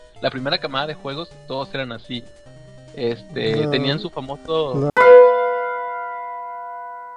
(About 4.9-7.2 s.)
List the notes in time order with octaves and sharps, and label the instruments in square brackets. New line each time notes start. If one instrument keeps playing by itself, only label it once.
[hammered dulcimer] B4 F5